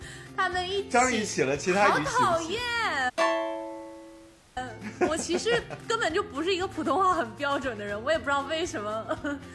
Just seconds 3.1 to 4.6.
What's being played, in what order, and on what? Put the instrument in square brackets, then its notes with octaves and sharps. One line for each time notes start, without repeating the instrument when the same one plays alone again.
[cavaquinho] E4 C#5 A5 C6